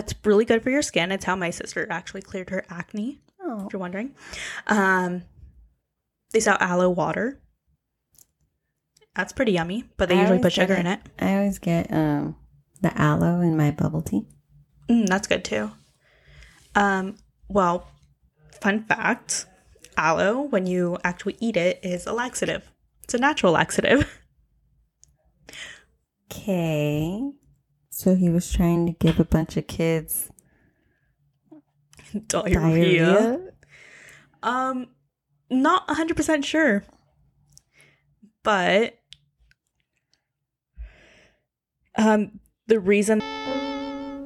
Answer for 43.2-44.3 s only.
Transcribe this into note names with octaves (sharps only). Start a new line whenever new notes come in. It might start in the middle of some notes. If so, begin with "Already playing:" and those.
Already playing: C#4 A4
C4
C#4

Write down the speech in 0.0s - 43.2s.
it's really good for your skin. It's how my sister actually cleared her acne. Oh, If you're wondering, um, they sell aloe water. That's pretty yummy, but they I usually put sugar get in it. I always get um the aloe in my bubble tea. Mm, that's good too. Um, well, fun fact aloe, when you actually eat it, is a laxative. It's a natural laxative. Okay. So he was trying to give a bunch of kids diarrhea. diarrhea. Um, not 100% sure. But um the reason